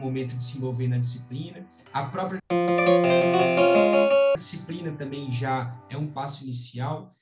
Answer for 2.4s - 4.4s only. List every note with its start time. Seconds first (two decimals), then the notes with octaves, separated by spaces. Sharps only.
2.50 F3
2.68 F3
2.78 D5
2.86 F3 C#5
3.04 C3
3.10 C5
3.21 F3
3.34 F#4
3.39 C3
3.57 C#4 F4
3.75 G#3
3.93 C#4
4.11 C#4